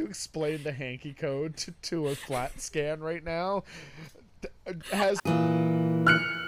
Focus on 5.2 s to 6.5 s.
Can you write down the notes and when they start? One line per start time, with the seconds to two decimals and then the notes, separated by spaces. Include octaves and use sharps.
5.25 A#2 E3 G#4
6.07 F6 F#6 C#7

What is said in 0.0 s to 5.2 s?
explain the hanky code to, to a flat scan right now? Uh, has